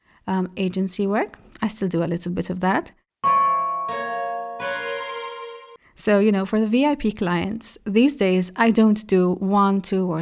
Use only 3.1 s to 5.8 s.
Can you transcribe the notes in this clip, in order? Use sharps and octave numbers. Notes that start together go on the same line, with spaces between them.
F3 E4 F4 C#6
A#3 C#5
A#4 B4 C#5 D5 C6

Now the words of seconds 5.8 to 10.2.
so you know for the vip clients these days i don't do one two or